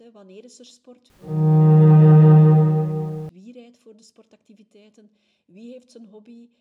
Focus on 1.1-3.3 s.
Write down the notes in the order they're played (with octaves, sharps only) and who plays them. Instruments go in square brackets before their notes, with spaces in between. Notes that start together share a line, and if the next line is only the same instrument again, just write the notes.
[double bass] D#3 F#3